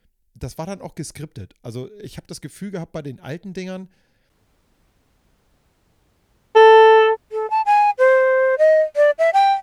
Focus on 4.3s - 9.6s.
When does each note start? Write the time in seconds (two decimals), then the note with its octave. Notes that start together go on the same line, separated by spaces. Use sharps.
6.55 A4
7.32 A4
7.50 A5
7.66 G#5
7.98 C5
8.58 D#5
8.96 D5
9.19 E5
9.33 G5